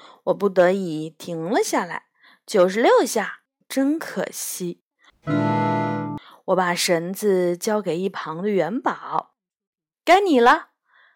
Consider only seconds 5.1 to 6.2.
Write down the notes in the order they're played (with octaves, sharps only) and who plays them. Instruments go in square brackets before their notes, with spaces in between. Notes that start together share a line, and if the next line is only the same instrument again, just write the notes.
[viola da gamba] A#2 E3 G#3 [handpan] D#3 D4 [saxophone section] F4 B4 E5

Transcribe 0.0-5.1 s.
我不得已停了下来。九十六下，真可惜。